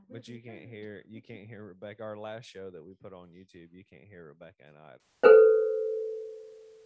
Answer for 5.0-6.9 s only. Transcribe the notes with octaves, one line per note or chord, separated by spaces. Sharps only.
A4 B4 C5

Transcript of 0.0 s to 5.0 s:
But you can't hear you can't hear Rebecca. Our last show that we put on YouTube, you can't hear Rebecca and I at